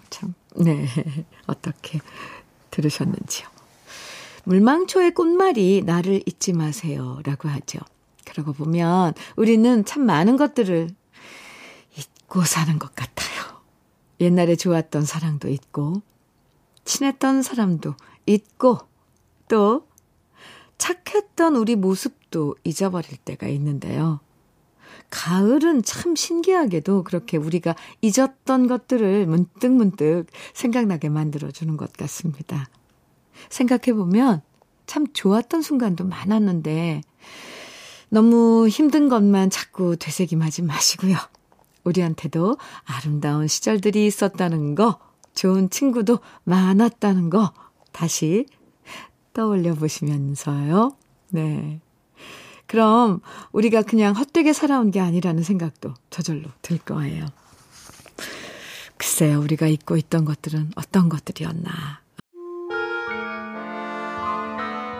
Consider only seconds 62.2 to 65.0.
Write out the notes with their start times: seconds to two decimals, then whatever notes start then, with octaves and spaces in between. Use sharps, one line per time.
62.34 F4
62.70 A4 A#4 G#5 F6
63.07 A3 D6 F#6 C#7
63.54 F3 D4
64.23 A3 C6 D#6
64.58 B3 E6 G6 A#6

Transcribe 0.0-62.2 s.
참, 네. 어떻게 들으셨는지요. 물망초의 꽃말이 나를 잊지 마세요. 라고 하죠. 그러고 보면 우리는 참 많은 것들을 잊고 사는 것 같아요. 옛날에 좋았던 사랑도 잊고, 친했던 사람도 잊고, 또 착했던 우리 모습도 잊어버릴 때가 있는데요. 가을은 참 신기하게도 그렇게 우리가 잊었던 것들을 문득 문득 생각나게 만들어주는 것 같습니다. 생각해보면 참 좋았던 순간도 많았는데 너무 힘든 것만 자꾸 되새김하지 마시고요. 우리한테도 아름다운 시절들이 있었다는 거, 좋은 친구도 많았다는 거 다시 떠올려 보시면서요. 네. 그럼 우리가 그냥 헛되게 살아온 게 아니라는 생각도 저절로 들 거예요. 글쎄요, 우리가 잊고 있던 것들은 어떤 것들이었나.